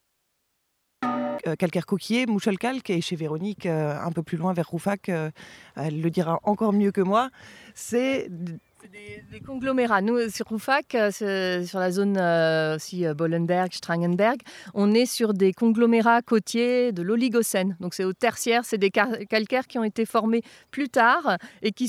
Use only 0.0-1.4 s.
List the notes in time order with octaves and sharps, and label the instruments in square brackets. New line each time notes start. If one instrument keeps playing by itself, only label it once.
[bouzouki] C3 D#3 D4 [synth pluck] B3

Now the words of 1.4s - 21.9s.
calcaire coquillé, mouchelcalque. Et chez Véronique, un peu plus loin, vers Roufac, elle le dira encore mieux que moi. C'est des, conglomérats. Nous, sur Roufac, euh, sur la zone euh, aussi euh, Bollenberg, Strangenberg, on est sur des conglomérats côtiers de l'Oligocène. Donc c'est au tertiaire, c'est des calcaires qui ont été formés plus tard et qui